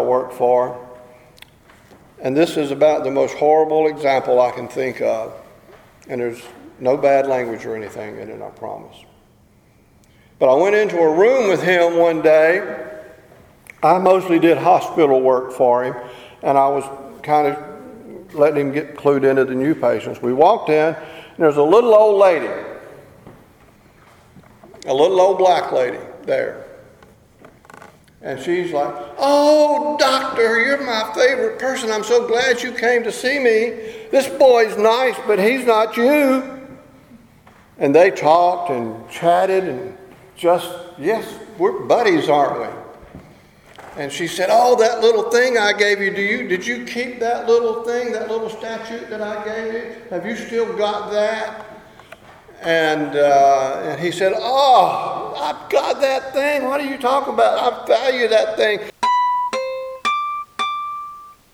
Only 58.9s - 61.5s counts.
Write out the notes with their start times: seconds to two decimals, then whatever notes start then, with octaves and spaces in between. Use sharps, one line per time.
59.03 B5
59.53 C5
60.05 D6
60.59 D6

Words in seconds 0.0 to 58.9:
worked for, and this is about the most horrible example I can think of. And there's no bad language or anything in it, I promise. But I went into a room with him one day. I mostly did hospital work for him. and I was kind of letting him get clued into the new patients. We walked in, and there's a little old lady, a little old black lady there. And she's like, Oh, doctor, you're my favorite person. I'm so glad you came to see me. This boy's nice, but he's not you. And they talked and chatted and just, yes, we're buddies, aren't we? And she said, Oh, that little thing I gave you, do you did you keep that little thing, that little statue that I gave you? Have you still got that? And, uh, and he said, Oh, I've got that thing. What are you talking about? I value that thing.